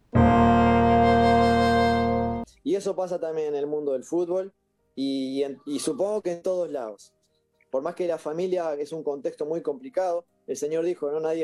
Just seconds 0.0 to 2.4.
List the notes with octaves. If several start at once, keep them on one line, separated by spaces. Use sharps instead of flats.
D#1 A#3 C5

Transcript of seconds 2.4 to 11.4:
Y eso pasa también en el mundo del fútbol y, supongo que en todos lados. Por más que la familia es un contexto muy complicado, el Señor dijo, no nadie